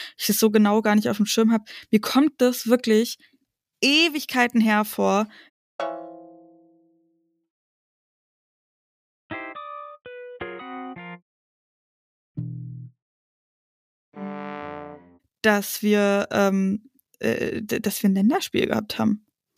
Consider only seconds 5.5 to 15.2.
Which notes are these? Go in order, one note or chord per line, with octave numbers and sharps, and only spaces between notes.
E3 F3 C#5
D#4 E4 G4 C5
D5 D6 D#6
B4
F#3 F4 G#4 A#4 C#5
C4 F#4 F#5 B5 D#6
F3 F4 A#4
B2 E3 D4
D3 G3
F2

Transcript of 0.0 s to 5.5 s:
ich das so genau gar nicht auf dem Schirm habe, wie kommt das wirklich Ewigkeiten hervor,